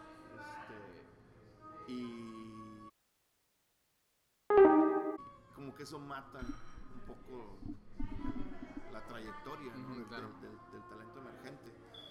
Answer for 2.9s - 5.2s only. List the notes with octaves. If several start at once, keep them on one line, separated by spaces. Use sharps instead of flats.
G#4
G4
D#4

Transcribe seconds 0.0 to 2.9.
Este, y